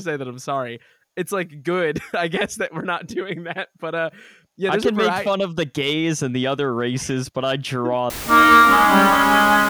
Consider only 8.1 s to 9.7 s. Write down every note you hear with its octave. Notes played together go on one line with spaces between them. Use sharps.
A#3 D#4
A#3
G#3 C#4
G3
G#3